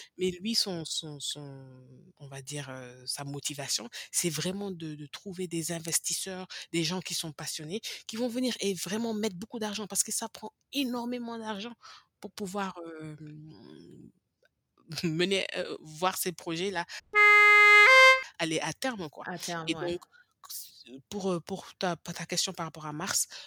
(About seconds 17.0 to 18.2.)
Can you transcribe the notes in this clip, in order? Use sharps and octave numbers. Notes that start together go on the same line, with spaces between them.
G#4
C5